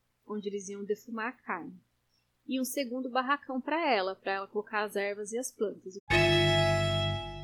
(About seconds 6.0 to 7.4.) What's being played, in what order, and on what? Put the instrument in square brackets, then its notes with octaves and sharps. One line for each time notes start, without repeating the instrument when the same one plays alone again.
[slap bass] G1 D#3 [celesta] F4 A6 C#7 [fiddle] E5 [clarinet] G#5